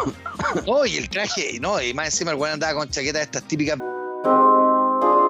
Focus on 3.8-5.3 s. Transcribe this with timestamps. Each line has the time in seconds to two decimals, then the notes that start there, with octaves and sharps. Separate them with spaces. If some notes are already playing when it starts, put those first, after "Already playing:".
Already playing: B3 D#4 F#4 B4
4.24 G#3 C4 D#4 G4
5.01 D4 F4 G#4 C5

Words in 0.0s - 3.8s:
Oh, y el traje, no, y más encima el weón andaba con chaquetas estas típicas